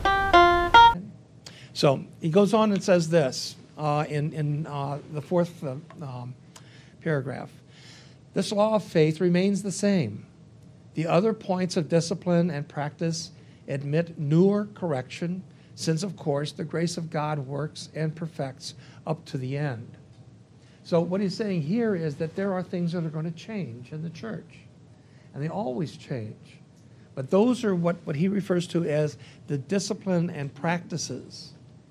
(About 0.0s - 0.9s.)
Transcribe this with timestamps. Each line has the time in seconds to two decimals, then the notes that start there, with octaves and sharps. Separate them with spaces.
0.05 G4
0.33 F4
0.74 A#4